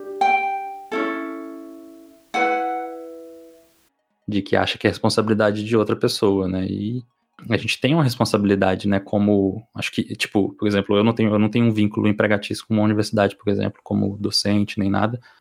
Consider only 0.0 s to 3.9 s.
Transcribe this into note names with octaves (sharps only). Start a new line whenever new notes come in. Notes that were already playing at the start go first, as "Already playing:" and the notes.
Already playing: D4 G4
G5
C#4 E4 A4
E4 B4 F#5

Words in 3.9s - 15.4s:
de que acha que é responsabilidade de outra pessoa, né? E a gente tem uma responsabilidade, né? Como, acho que, tipo, por exemplo, eu não tenho, eu não tenho um vínculo empregatício com uma universidade, por exemplo, como docente, nem nada,